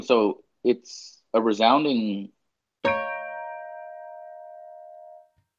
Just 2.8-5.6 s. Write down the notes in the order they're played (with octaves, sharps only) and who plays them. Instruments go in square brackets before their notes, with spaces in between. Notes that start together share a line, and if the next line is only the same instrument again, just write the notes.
[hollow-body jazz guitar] C#5 [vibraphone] D#5 F5 [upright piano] A#5 G6 D7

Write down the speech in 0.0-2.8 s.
So it's a resounding,